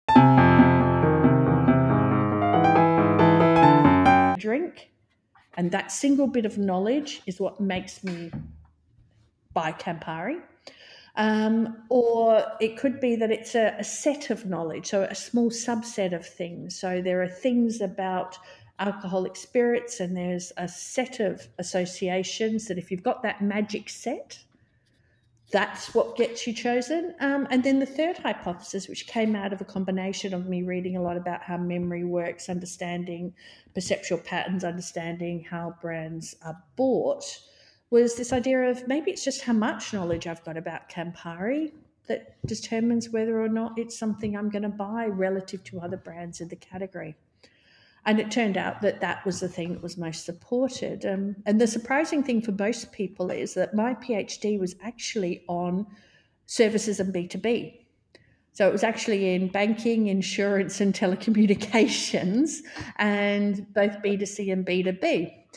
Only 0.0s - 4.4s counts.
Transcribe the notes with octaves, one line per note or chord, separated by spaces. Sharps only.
A5
C3 G#5
F2
C3
F2
D#3
C3
E2
C3
G#2
G#2
G#2
F5
E3 F#5
G5
E3 G#5
G#2
E3 A5
E3
G#5
D3 A5
F#2
F#2 G5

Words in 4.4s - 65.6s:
drink. And that single bit of knowledge is what makes me buy Campari. Um, or it could be that it's a, a, set of knowledge, so a small subset of things. So there are things about alcoholic spirits, and there's a set of associations that if you've got that magic set, that's what gets you chosen. Um, and then the third hypothesis, which came out of a combination of me reading a lot about how memory works, understanding perceptual patterns, understanding how brands are bought, was this idea of maybe it's just how much knowledge I've got about Campari that determines whether or not it's something I'm going to buy relative to other brands in the category. And it turned out that that was the thing that was most supported. Um, and the surprising thing for most people is that my PhD was actually on services and B2B. So it was actually in banking, insurance, and telecommunications, and both B2C and B2B.